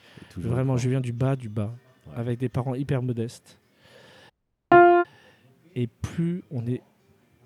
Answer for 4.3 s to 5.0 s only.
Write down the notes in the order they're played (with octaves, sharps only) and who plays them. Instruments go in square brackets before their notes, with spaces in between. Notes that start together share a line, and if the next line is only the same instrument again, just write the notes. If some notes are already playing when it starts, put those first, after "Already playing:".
[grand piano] F4